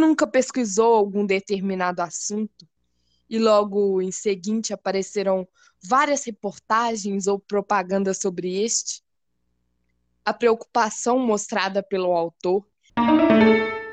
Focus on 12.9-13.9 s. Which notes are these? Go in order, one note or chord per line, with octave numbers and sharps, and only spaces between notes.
A#3
D#4
E4
A3
A4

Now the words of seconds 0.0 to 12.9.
nunca pesquisou algum determinado assunto e logo em seguinte apareceram várias reportagens ou propagandas sobre este? A preocupação mostrada pelo autor